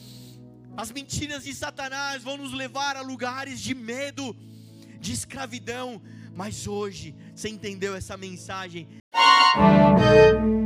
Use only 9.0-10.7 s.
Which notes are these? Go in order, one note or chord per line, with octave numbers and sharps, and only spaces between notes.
F#5 A#5 C6 C#6 F6 F#6
D2 E3 G3 A3 D4
B1 G#2 D#3 A4 D#5 G6
A3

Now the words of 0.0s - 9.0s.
As mentiras de Satanás vão nos levar a lugares de medo, de escravidão, mas hoje, você entendeu essa mensagem?